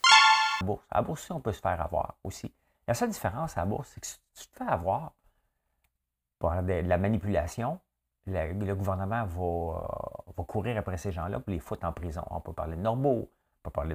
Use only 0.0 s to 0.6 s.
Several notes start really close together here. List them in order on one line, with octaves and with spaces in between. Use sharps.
C6 F6 C#6 A5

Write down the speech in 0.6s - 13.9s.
bourse. À la bourse, on peut se faire avoir aussi. La seule différence à la bourse, c'est que si tu te fais avoir par de la manipulation, le, gouvernement va, euh, va, courir après ces gens-là pour les foutre en prison. On peut parler de Norbo, on peut parler